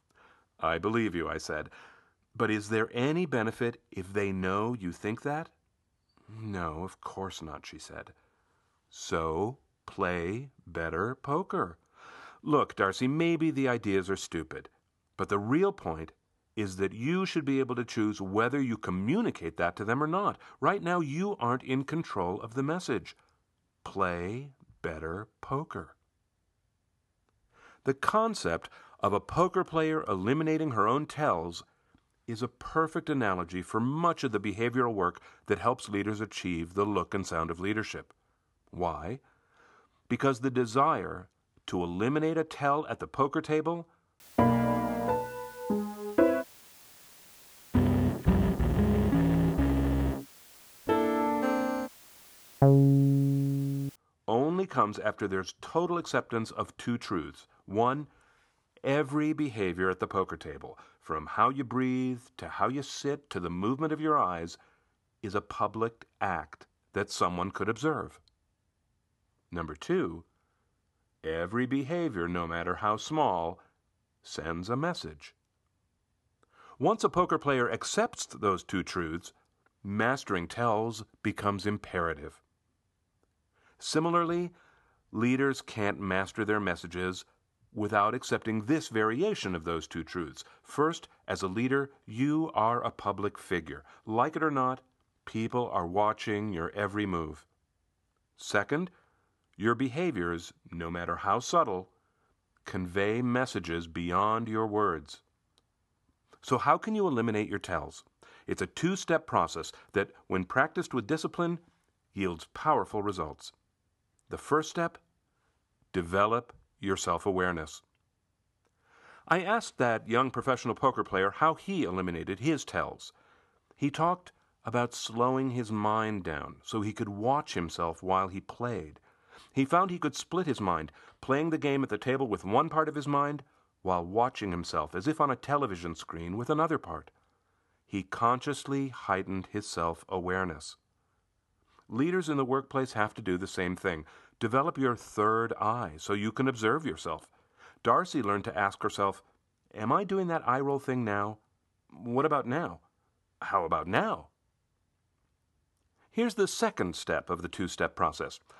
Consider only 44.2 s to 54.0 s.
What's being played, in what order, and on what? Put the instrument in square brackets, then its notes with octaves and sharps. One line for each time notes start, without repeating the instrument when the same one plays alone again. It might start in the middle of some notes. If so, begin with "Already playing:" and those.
[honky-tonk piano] B1 A#3 D5 B5
B4 A5
G#3
C4 E4 B4 C#5 E5
[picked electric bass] C2 F#2 B3
F#1 B1 F2 G3
A#1 D#2
C#2 G2 G#3
D1 E3 C#4
C2 C#4
[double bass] A#3 D4 [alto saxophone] E4 [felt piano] A4
[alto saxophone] C4
[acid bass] C#3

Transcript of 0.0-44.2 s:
I believe you, I said. But is there any benefit if they know you think that? No, of course not, she said. So play better poker. Look, Darcy, maybe the ideas are stupid, but the real point is that you should be able to choose whether you communicate that to them or not. Right now, you aren't in control of the message. Play better poker. The concept of a poker player eliminating her own tells is a perfect analogy for much of the behavioral work that helps leaders achieve the look and sound of leadership. Why? Because the desire to eliminate a tell at the poker table